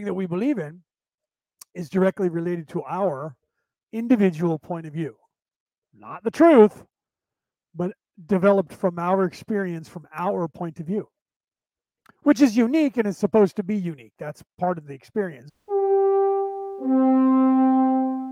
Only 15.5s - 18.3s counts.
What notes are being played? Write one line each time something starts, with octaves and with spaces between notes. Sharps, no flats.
G4
C4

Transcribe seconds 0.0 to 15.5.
that we believe in is directly related to our individual point of view. Not the truth, but developed from our experience, from our point of view, which is unique and is supposed to be unique. That's part of the experience